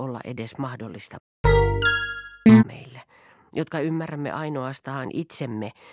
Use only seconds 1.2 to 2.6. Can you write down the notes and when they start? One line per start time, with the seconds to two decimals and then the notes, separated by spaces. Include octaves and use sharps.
1.44 G1 A#4 B6
1.82 F6 G#6
2.46 A#2 A3